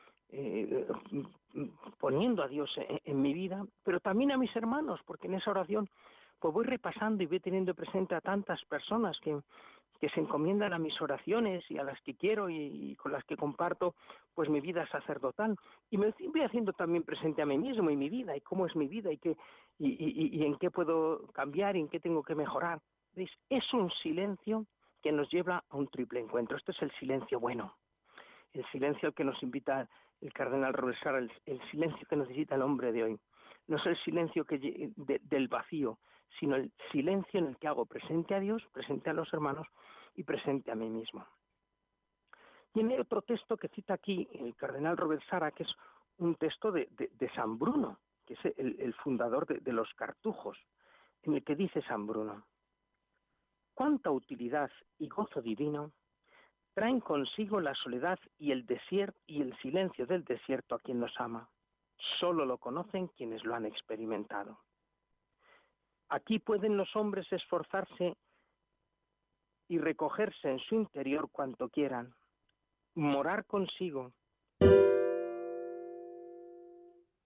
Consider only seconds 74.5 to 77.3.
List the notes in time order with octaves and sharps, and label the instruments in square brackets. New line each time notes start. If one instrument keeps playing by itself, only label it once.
[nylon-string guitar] F4 G4 B4 D5